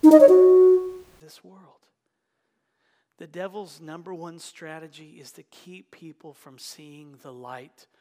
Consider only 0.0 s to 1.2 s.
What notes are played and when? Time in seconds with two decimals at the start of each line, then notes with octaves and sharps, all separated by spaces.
0.04 D#4
0.12 D#5
0.20 C#5
0.29 F#4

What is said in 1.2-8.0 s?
this world. The devil's number one strategy is to keep people from seeing the light